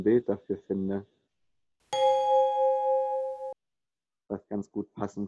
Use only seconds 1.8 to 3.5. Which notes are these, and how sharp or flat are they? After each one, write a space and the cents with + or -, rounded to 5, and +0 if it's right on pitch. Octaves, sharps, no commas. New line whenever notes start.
C5 +10 G#5 +0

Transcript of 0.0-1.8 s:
Bild dafür finde,